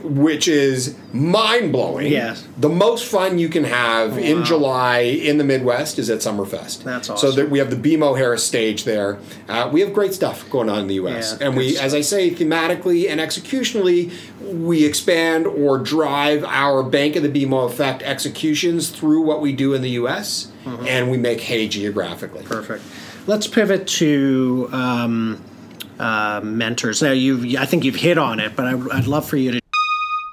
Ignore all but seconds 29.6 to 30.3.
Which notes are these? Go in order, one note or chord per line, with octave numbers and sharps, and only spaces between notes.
D#6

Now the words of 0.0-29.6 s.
Which is mind blowing. Yes. The most fun you can have wow. in July in the Midwest is at Summerfest. That's awesome. So that we have the BMO Harris stage there. Uh, we have great stuff going on in the U.S. Yeah, and we, as I say, thematically and executionally, we expand or drive our Bank of the BMO effect executions through what we do in the U.S mm-hmm. and we make hay geographically. Perfect. Let's pivot to um, uh, mentors. Now, you I think you've hit on it, but I, would love for you to